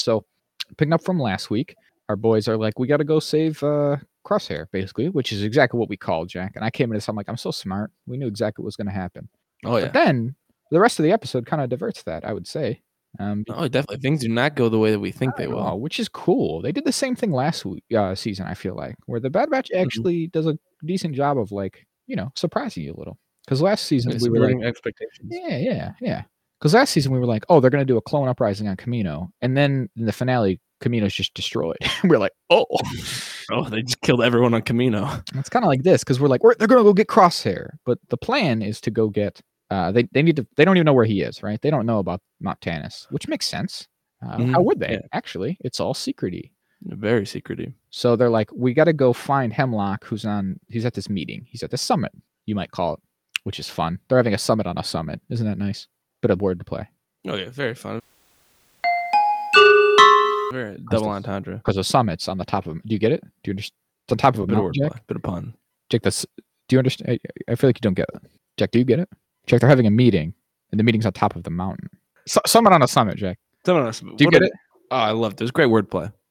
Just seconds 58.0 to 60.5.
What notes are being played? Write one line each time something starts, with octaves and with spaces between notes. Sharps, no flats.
F5
G#5
G4 G#4 D6 F#6 E7
C6 C#6 D#6 E6 A6 B6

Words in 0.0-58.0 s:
So picking up from last week, our boys are like, we got to go save uh, Crosshair, basically, which is exactly what we called Jack. And I came in this, I'm like, I'm so smart. We knew exactly what was going to happen. Oh yeah. But then the rest of the episode kind of diverts that, I would say. Um, Oh, definitely. Things do not go the way that we think they will. know, which is cool. They did the same thing last week, uh, season. I feel like where the Bad Batch Mm-hmm. actually does a decent job of like you know surprising you a little. Because last season It's we were like, expectations. yeah, yeah, yeah. Because last season we were like, oh, they're gonna do a clone uprising on Camino, and then in the finale, Camino's just destroyed. we're like, oh, Oh, they just killed everyone on Camino. it's kind of like this because we're like, we're, they're gonna go get Crosshair, but the plan is to go get. Uh, they they need to. They don't even know where he is, right? They don't know about Mount Tantiss, which makes sense. Uh, Mhm, How would they? yeah. Actually, it's all secrety. Very secretive. So they're like, we got to go find Hemlock, who's on. He's at this meeting. He's at the summit. You might call it, which is fun. They're having a summit on a summit. Isn't that nice? Bit of word to play Oh yeah, very fun.